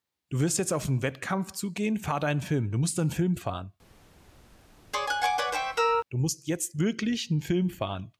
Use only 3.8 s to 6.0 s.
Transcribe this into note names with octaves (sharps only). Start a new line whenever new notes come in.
G#4 C#5 D5 C6
G#5 F#6
F#5 G#5 C#6 D6
B4 C#5 D5 F#5
C5 E5 G5 C#6
A#4 A#5 E6